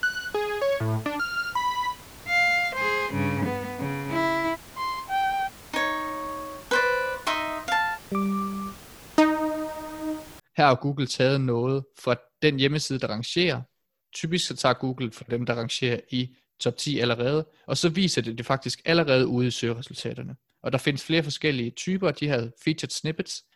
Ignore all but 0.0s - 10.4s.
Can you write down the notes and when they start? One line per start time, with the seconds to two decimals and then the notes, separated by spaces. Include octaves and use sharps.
0.03 F#6
0.34 G#4
0.62 C#5
0.80 A2
1.06 D4
1.19 F6
1.55 B5
2.29 F5
2.75 G#4 C5
3.12 G2 C#3
3.46 B3
3.79 C#3
4.12 E4
4.77 C6
5.09 G5
5.73 D#4 C#5
6.71 B4 C5 D5
7.27 D#4 D#5 E5 C6
7.68 F5 A5
8.12 G3 D6
9.18 D#4